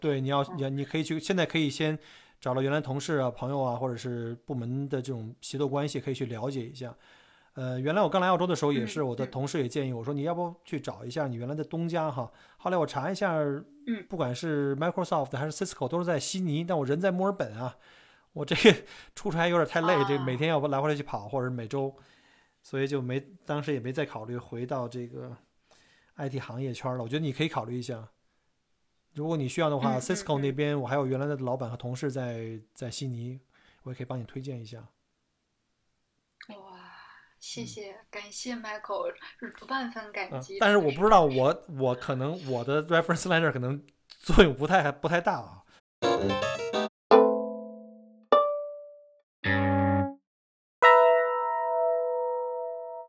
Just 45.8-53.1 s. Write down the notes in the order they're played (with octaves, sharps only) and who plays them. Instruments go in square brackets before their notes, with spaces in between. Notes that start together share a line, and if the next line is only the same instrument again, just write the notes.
[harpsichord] A#2 E3 A#3 C#4 E4 F4
E2 G2
A4 C5 G5 A5
A4 C#5 D#5 E5 A5
A#4 E5
A3 B3 D#4 G4
[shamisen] A3 C4 B4
D5
[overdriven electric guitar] G2 [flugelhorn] C#4
[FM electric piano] B4 E5 A#5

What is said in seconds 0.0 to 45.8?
对，你要你你可以去，现在可以先找到原来同事啊、朋友啊，或者是部门的这种协作关系，可以去了解一下。呃，原来我刚来澳洲的时候也是，我的同事也建议我说，你要不去找一下你原来的东家哈。后来我查一下，嗯，不管是 Microsoft 还是 Cisco 都是在悉尼，但我人在墨尔本啊，我这个出差有点太累，这每天要不来回来去跑，或者每周，所以就没当时也没再考虑回到这个 IT 行业圈了。我觉得你可以考虑一下，如果你需要的话，Cisco 那边我还有原来的老板和同事在在悉尼，我也可以帮你推荐一下。哇！谢谢，感谢 Michael，万分感激。但是我不知道，我我可能我的 reference letter 可能作用不太不太大啊。